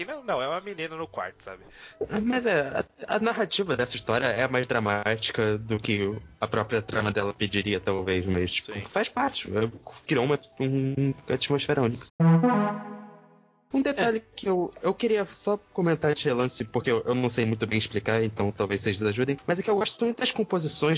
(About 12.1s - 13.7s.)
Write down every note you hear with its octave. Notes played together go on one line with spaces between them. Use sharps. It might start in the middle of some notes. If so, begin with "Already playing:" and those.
E3
B3
G#3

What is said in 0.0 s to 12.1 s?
Não, não, é uma menina no quarto, sabe? Mas é, a, a narrativa dessa história é mais dramática do que a própria trama dela pediria, talvez, mas tipo, faz parte. é, Criou uma, um, atmosfera única.